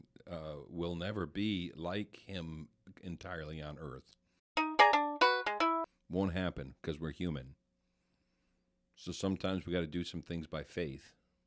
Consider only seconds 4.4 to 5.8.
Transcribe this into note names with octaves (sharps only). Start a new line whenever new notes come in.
D#4
G#4 D5 G#5 A#5
D4
F#4 B4
G#3
E4